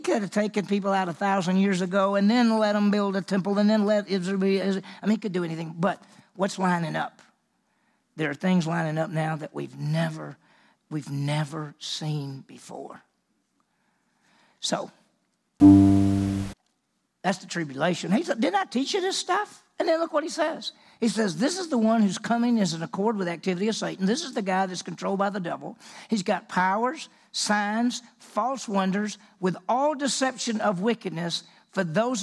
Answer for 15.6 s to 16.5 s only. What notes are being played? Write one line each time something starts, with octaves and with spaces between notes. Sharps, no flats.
G2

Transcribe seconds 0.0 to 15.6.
could have taken people out a thousand years ago and then let them build a temple and then let Israel be. I mean, he could do anything. But what's lining up? There are things lining up now that we've never, we've never seen before. So